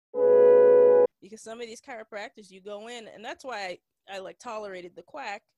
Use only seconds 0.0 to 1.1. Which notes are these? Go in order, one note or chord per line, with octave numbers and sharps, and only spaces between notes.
B2 A3 C#4 G#4 B4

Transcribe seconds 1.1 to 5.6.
because some of these chiropractors you go in and that's why I, I like tolerated the quack